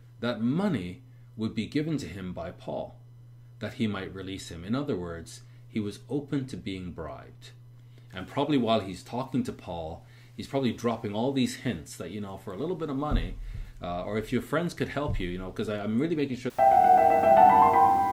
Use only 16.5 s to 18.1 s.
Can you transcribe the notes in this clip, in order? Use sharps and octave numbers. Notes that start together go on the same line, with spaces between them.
E5 G5
F#5
F#5
E5 G5
E5
E5 G5
F#5 A5
B5
C6
G5 B5